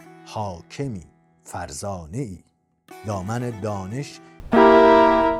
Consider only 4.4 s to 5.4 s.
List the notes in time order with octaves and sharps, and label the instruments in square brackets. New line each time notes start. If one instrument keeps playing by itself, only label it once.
[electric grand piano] A#3 G4 [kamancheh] E4 A#4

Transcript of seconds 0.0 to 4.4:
حاکمی فرزانه ای دامن دانش